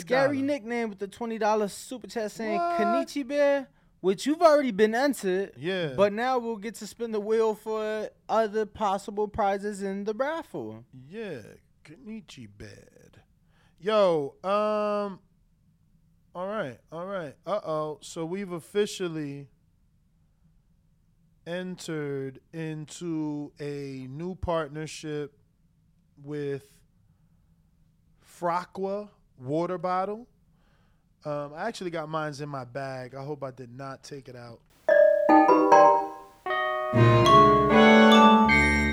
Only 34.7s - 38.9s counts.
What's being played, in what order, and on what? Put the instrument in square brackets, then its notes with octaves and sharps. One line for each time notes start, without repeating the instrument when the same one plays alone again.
[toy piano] D5 D#5
D#4 A4 G5
G4 B4 B5
A#4 D5 G5 A#5 C6
[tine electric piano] F#4 D#5
[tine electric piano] C2 [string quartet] A#2 D#4 F4
[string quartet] D3 G#3 [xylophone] E5 C#6
[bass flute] A3 [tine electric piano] D4 G4 B4 [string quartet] C#5 F#5
[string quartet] G#3 [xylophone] A5 D6
[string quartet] D2 A#6 [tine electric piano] G6 C7 C#7